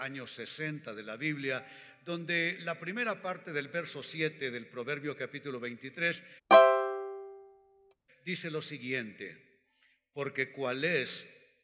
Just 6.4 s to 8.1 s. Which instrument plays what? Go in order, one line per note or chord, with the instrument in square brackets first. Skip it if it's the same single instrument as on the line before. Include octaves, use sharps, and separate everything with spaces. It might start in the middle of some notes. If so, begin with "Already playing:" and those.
[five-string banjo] G4 C5 E5